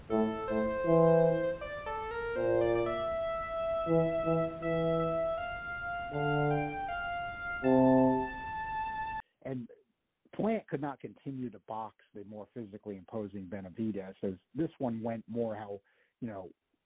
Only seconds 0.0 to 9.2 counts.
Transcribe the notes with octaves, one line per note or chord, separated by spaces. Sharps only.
A2 A4
A2 C5
E3
D5
A4
A#4
A#2 C5
D5
D5
E5
E3
E3
E3 E5
E5
F5
D3 F5
G5
F5
C3 A5